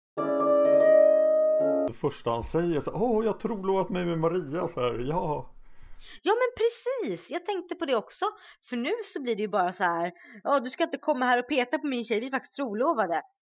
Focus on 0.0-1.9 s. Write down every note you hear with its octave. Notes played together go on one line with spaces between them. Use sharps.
G#3 C#4 E4 D5
D5
D#5
D5
D#5
A3 C#4 F4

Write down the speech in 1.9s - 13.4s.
det första han säger så Åh, jag tror lovat mig med Maria så här, ja Ja men precis, jag tänkte på det också. För nu så blir det ju bara så här, ja du ska inte komma här och peta på min tjej, vi är faktiskt trolovade.